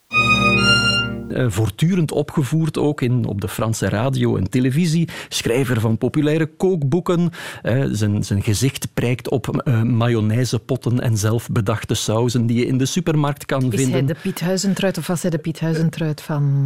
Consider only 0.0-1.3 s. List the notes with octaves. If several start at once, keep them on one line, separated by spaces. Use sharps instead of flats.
C2 A#2 G3 D#6
F6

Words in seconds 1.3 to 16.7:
uh, voortdurend opgevoerd ook in, op de Franse radio en televisie, schrijver van populaire kookboeken, zijn, zijn gezicht prijkt op mayonaisepotten en zelfbedachte sauzen die je in de supermarkt kan Is vinden. Is hij de Piet Huizentruid of was hij de Piet Huizentruid van...